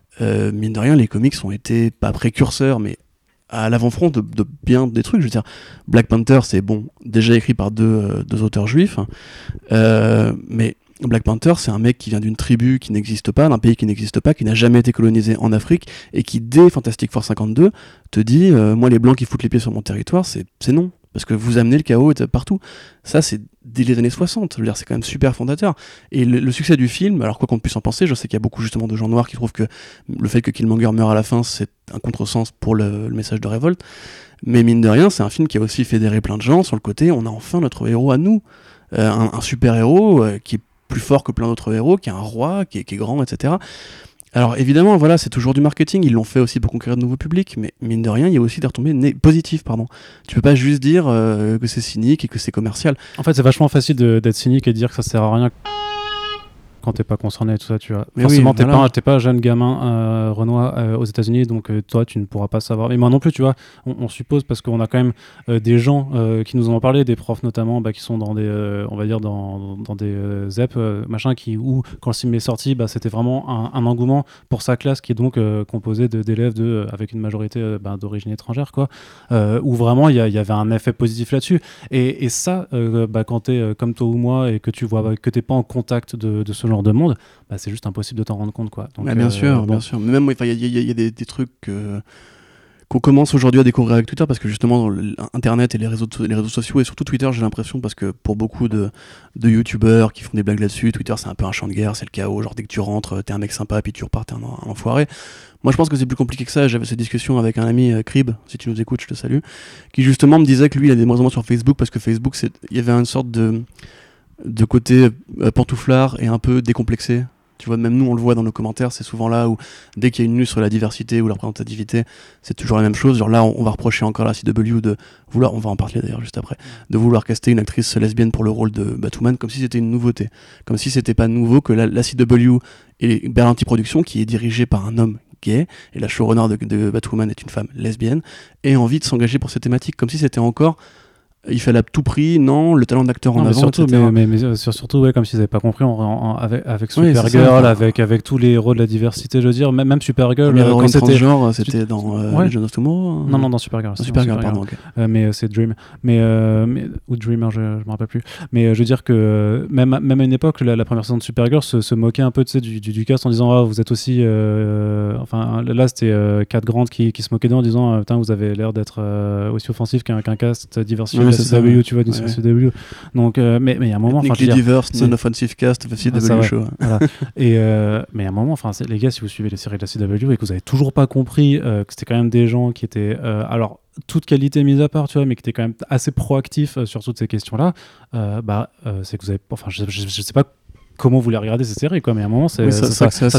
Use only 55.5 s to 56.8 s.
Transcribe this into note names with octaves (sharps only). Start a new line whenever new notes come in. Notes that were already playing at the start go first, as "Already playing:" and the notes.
G#4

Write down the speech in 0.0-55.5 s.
mine de rien, les comics ont été, pas précurseurs, mais à l'avant-front de, bien des trucs. Je veux dire, Black Panther, c'est bon, déjà écrit par deux, euh, auteurs juifs, euh, mais Black Panther, c'est un mec qui vient d'une tribu qui n'existe pas, d'un pays qui n'existe pas, qui n'a jamais été colonisé en Afrique, et qui, dès Fantastic Four 52, te dit euh, Moi, les blancs qui foutent les pieds sur mon territoire, c'est non. Parce que vous amenez le chaos partout. Ça, c'est dès les années 60. Je veux dire, c'est quand même super fondateur. Et le, succès du film, alors quoi qu'on puisse en penser, je sais qu'il y a beaucoup justement de gens noirs qui trouvent que le fait que Killmonger meure à la fin, c'est un contresens pour le, message de révolte. Mais mine de rien, c'est un film qui a aussi fédéré plein de gens sur le côté on a enfin notre héros à nous. Euh, un, super héros euh, qui est plus fort que plein d'autres héros, qui est un roi, qui est, qui est grand, etc. Alors évidemment, voilà, c'est toujours du marketing, ils l'ont fait aussi pour conquérir de nouveaux publics, mais mine de rien, il y a aussi des retombées positives, pardon. Tu peux pas juste dire euh, que c'est cynique et que c'est commercial. En fait, c'est vachement facile d'être cynique et de dire que ça sert à rien